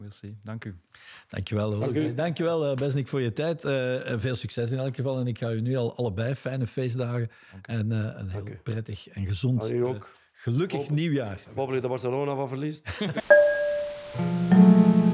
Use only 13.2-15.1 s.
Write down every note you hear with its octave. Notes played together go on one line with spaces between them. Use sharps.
D5
B2 F3
F#3 G#3 A3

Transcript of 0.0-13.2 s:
We'll see. Dank u. Dankjewel. Dank u. Dankjewel, uh, Besnik, voor je tijd. Uh, veel succes in elk geval. En ik ga u nu al allebei fijne feestdagen en een heel prettig en gezond... ook. Gelukkig nieuwjaar. Hopelijk de Barcelona van verliest.